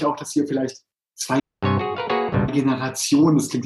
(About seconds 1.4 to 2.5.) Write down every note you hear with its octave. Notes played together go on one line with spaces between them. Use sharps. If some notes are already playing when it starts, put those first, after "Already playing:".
G2 C3 C#5 G#5
F#4 G#4
A#4 B4 F5
A#3 F#4 G#4 B4 C#5
G#1 C#2 G2 B2 G3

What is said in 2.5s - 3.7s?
Generationen, das klingt